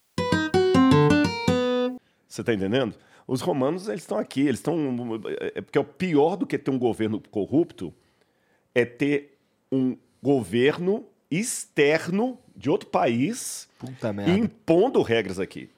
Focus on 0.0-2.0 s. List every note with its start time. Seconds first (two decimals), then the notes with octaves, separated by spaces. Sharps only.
0.18 B4
0.32 D#4
0.54 F#4
0.74 C4
0.91 D3
1.10 D4
1.24 A#4
1.48 B3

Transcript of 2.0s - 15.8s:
Você tá entendendo? Os romanos, eles estão aqui, eles estão. É, é porque é o pior do que ter um governo corrupto é ter um governo externo de outro país impondo regras aqui.